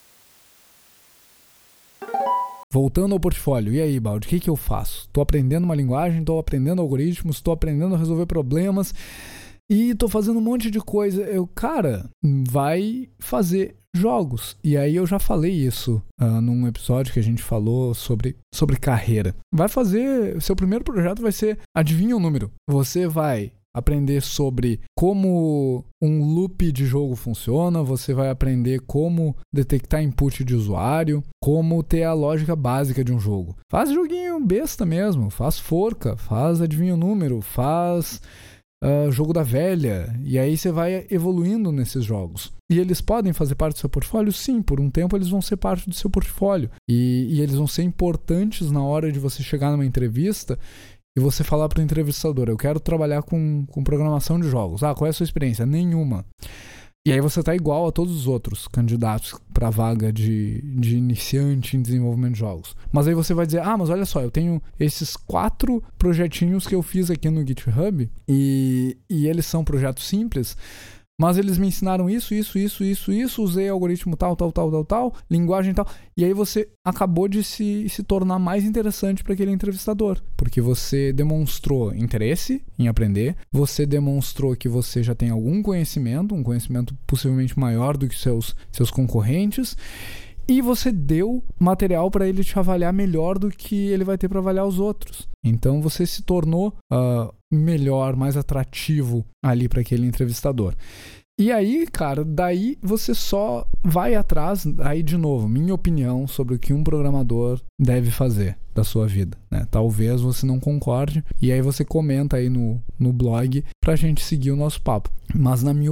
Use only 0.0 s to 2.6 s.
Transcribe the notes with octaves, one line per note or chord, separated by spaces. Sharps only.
G4
A#4
G5
C#5
B5